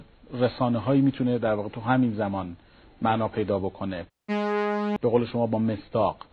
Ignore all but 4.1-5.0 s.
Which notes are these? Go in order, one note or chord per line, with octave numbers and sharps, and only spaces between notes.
G#3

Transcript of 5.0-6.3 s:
به قول شما با مستاق.